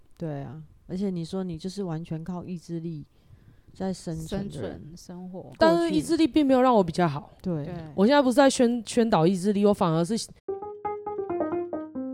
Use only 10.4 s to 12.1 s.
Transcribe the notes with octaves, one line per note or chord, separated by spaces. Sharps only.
G4
G#4
G#4
G#4
G4
F4
D#4
F4
D#4
C4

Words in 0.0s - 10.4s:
对啊，而且你说你就是完全靠意志力在生存生，存生活，但是意志力并没有让我比较好。对。对，我现在不是在宣宣导意志力，我反而是